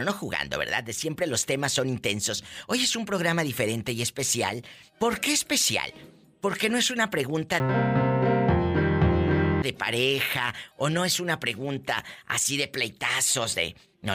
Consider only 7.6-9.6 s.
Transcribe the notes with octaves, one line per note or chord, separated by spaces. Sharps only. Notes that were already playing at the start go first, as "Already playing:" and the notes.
Already playing: C3
G3 A#3
C3
G3 A#3
F2
D#3 G3
F2
D#3 G3